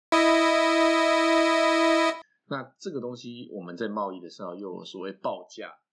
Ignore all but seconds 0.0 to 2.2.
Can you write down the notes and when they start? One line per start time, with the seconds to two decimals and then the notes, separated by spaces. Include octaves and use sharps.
0.12 E4 D#5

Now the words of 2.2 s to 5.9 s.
那这个东西我们在贸易的时候又有所谓报价，